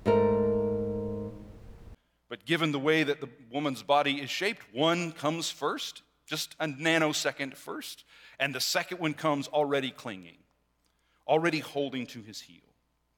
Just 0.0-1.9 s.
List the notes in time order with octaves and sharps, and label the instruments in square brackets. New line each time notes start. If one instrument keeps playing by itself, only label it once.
[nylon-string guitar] G#2 A3 A#4